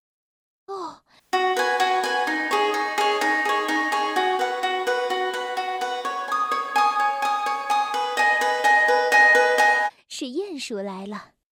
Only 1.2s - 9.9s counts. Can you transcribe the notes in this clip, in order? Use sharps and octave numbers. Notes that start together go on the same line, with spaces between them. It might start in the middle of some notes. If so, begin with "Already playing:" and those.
F#4
B4 G#5
F#4
B4 G#5
D#4
G#4 C#5
D#4
G#4 C#5
D#4
G#4 C#5
D#4
G#4 C#5
F#4
B4 F#5
F#4
B4 F#5
F#4
B4 F#5
F#4
B4 F#5
C#5
G#5
D#6
C#5
G#5 D#6
C#5
G#5 D#6
C#5
G#5 D#6
B4
D#5 G#5
B4
D#5 G#5
B4
D#5 G#5
B4
D#5 G#5